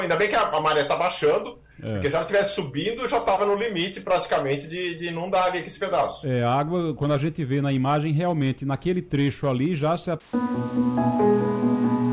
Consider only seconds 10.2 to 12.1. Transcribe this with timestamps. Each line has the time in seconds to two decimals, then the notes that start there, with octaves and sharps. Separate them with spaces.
10.33 B3
10.54 B2
10.76 B3
10.97 B2 E5 G#5
11.19 G#3
11.41 B3
11.63 B2
11.84 B2